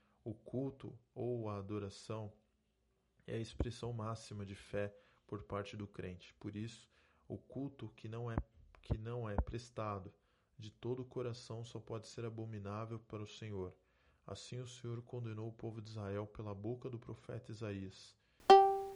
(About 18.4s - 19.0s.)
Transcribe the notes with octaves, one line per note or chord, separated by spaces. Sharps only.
G4